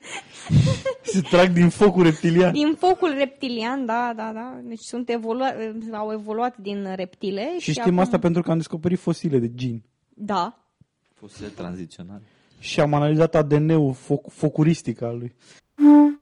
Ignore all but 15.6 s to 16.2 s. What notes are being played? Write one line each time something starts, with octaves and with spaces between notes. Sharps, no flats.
D4